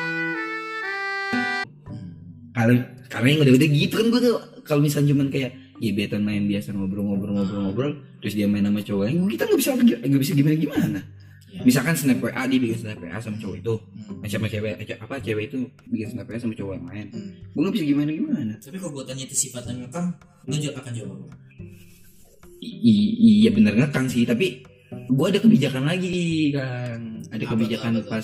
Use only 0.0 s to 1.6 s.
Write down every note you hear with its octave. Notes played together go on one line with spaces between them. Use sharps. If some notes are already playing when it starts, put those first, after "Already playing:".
Already playing: E3 B4
A4
G4
B3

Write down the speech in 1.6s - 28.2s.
Hmm. Karena karena yang udah-udah gitu kan gue tuh kalau misalnya cuman kayak gebetan main biasa ngobrol-ngobrol-ngobrol-ngobrol, terus dia main sama cowok lain, kita nggak bisa nggak bisa gimana gimana. Ya. Misalkan snap WA dia bikin snap WA sama cowok itu, Hmm. sama cewek apa cewek itu bikin snap WA sama cowok yang lain, Hmm. gue nggak bisa gimana gimana. Tapi kalau buatannya itu sifatnya ngekang, lu jawab akan jawab? I- iya bener ngekang sih tapi gue ada kebijakan lagi kan ada Apa kebijakan apa pas